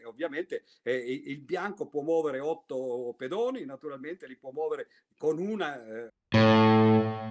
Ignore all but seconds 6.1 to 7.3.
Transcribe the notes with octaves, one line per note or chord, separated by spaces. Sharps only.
A2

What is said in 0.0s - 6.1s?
ovviamente eh, il bianco può muovere otto pedoni, naturalmente li può muovere con una, eh,